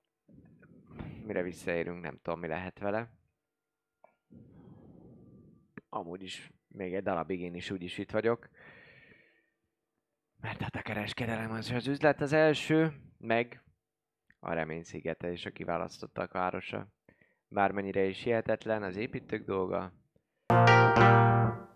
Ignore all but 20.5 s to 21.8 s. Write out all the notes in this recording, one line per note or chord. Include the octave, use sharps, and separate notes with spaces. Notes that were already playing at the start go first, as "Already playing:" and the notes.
Already playing: A#2 F3
G4 A#4
A#2 G3